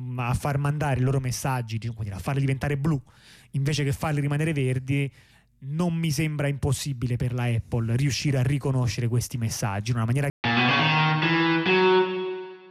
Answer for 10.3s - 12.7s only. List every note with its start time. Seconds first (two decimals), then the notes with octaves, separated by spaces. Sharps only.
10.45 A#2
10.57 B2
10.68 C#3
10.79 D#3
11.23 E3
11.67 F#3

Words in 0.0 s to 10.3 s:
a far mandare i loro messaggi a farli diventare blu invece che farli rimanere verdi non mi sembra impossibile per la Apple riuscire a riconoscere questi messaggi in una maniera